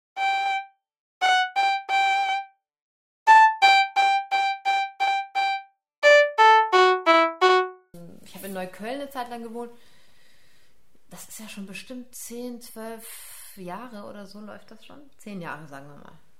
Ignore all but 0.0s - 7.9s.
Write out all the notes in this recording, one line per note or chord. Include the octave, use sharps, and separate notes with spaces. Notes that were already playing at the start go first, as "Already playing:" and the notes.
G5
F#5
G5
G5
A5
G5
G5
G5
G5
G5
G5
D5
A4
F#4
E4
F#4